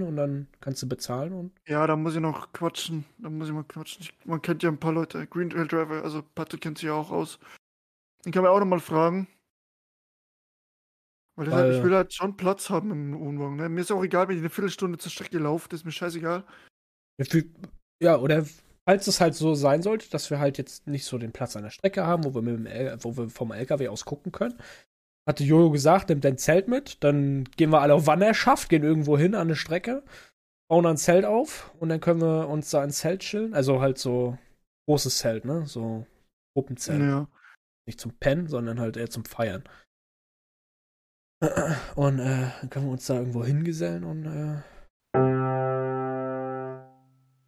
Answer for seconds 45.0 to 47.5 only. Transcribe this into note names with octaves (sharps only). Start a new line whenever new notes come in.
C3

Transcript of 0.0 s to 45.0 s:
und dann kannst du bezahlen und Ja, da muss ich noch quatschen. Da muss ich mal quatschen. Ich, man kennt ja ein paar Leute. Green Trail Driver, also Patrick kennt sich ja auch aus. Den kann man auch noch mal fragen. Weil, Weil- halt, ich will halt schon Platz haben im Wohnwagen. Ne? Mir ist auch egal, wenn ich eine Viertelstunde zur Strecke laufe, das ist mir scheißegal. Ja, für- Ja, oder falls es halt so sein sollte, dass wir halt jetzt nicht so den Platz an der Strecke haben, wo wir, mit dem L wo wir vom LKW aus gucken können, hatte Jojo gesagt, nimmt dein Zelt mit, dann gehen wir alle auf Wanderschaft, gehen irgendwo hin an eine Strecke, bauen ein Zelt auf und dann können wir uns da ins Zelt chillen. Also halt so großes Zelt, ne? So Gruppenzelt. Ja. Nicht zum Pennen, sondern halt eher zum Feiern. Und äh, dann können wir uns da irgendwo hingesellen und äh,